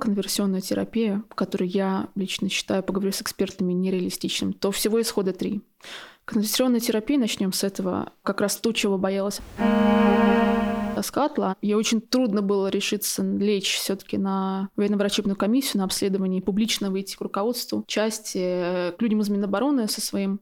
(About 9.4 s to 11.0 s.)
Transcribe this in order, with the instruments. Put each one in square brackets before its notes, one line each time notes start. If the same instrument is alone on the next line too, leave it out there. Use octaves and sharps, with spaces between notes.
[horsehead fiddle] G#3 A#3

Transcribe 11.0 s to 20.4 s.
Аскатла. Ей очень трудно было решиться лечь все таки на военно-врачебную комиссию, на обследование и публично выйти к руководству части, э, к людям из Минобороны со своим